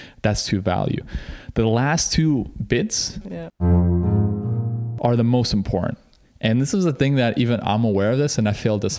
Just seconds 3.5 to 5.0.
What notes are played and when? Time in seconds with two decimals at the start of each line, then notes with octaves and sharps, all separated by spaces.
3.61 F2
4.02 G#2
4.43 A#2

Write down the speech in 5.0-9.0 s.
are the most important. And this is the thing that even i'm aware of this and i fail this